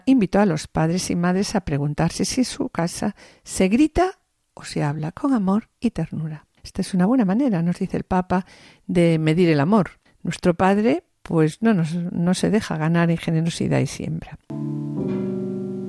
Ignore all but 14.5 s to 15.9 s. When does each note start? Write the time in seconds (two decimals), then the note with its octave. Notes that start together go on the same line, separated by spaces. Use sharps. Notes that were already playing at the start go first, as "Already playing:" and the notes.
Already playing: D3 A3 E4
14.96 B2 G3 C4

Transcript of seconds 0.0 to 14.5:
invitó a los padres y madres a preguntarse si su casa se grita o se habla con amor y ternura. Esta es una buena manera, nos dice el Papa, de medir el amor. Nuestro Padre, pues no, nos, no se deja ganar en generosidad y siembra.